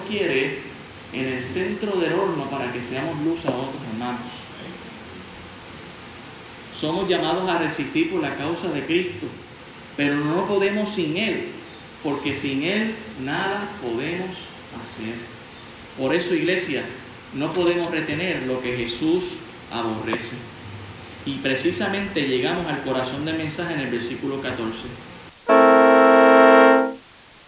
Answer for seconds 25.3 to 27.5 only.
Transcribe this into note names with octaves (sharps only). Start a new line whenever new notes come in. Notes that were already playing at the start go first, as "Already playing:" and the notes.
A3 C4 E4 A#4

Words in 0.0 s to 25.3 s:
quiere en el centro del horno para que seamos luz a otros hermanos. Somos llamados a resistir por la causa de Cristo, pero no podemos sin Él, porque sin Él nada podemos hacer. Por eso, iglesia, no podemos retener lo que Jesús aborrece. Y precisamente llegamos al corazón del mensaje en el versículo 14.